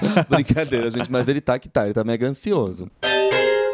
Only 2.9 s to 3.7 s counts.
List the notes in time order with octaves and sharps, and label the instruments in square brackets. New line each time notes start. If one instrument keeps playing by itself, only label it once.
[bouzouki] G4 D#5 G#5 A5
G#4 A#4 C5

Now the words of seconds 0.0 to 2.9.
Brincadeira, gente, mas ele tá que tá, ele tá mega ansioso.